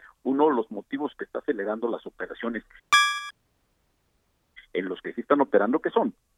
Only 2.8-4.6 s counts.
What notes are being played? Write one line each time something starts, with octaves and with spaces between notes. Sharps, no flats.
D6 G#6